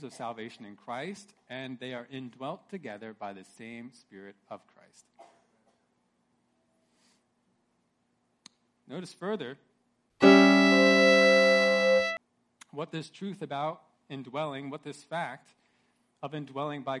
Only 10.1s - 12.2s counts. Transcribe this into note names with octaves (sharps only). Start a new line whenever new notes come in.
G3 C#4 G4 E5
C5